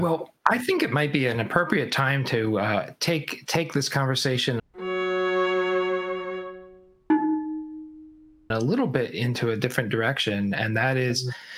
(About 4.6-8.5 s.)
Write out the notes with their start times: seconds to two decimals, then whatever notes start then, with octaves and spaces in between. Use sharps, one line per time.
4.80 F#3 C#5
7.10 D#4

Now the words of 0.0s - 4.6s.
well, I think it might be an appropriate time to uh, take take this conversation